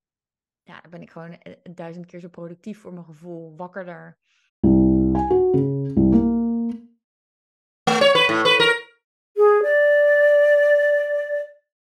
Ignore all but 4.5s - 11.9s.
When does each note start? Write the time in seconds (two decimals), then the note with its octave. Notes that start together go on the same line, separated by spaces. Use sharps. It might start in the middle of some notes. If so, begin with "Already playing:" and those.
4.64 C2
5.15 G#5
5.30 F#4
5.54 C#3
5.97 C2
6.12 A#3
7.87 A3
8.01 C#5
8.15 B4
8.29 A2
8.45 B4
8.60 A#4
9.37 G#4
9.62 D5